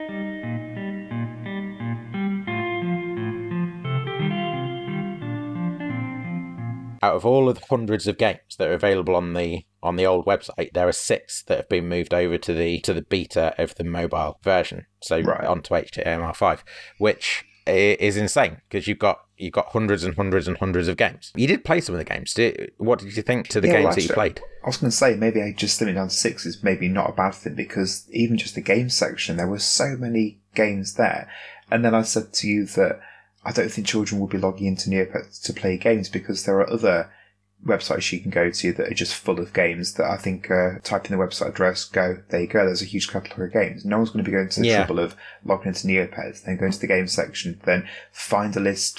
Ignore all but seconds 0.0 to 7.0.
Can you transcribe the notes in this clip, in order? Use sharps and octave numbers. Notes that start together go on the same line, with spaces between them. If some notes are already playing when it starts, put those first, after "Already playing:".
Already playing: D#4
G3
A#2
G3
A#2
G3
A#2
G3
A2 F4
F3
A2
F3
C3 A4
G4
D#3 G3
F4
C3
D#3 G3
A#2 D4
F3
D4
A#2 C4
F3
A#2